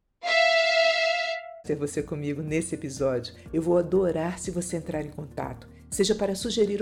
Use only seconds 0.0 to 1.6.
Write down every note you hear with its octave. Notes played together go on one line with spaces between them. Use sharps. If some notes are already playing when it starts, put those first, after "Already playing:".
E5 F5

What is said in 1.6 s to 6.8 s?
ter você comigo nesse episódio. Eu vou adorar se você entrar em contato. Seja para sugerir